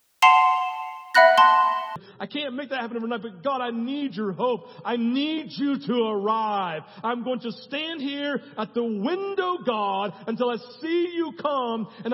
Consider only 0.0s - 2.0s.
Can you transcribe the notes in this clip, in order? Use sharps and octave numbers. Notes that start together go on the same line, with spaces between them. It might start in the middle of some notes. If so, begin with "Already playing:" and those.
F#5 A5 C6 C7 E7 F7
E5 F#5 B5 F#6 A#6
A5 C6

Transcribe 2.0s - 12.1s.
be. I can't make that happen overnight, but God, I need your hope. I need you to arrive. I'm going to stand here at the window, God, until I see you come. And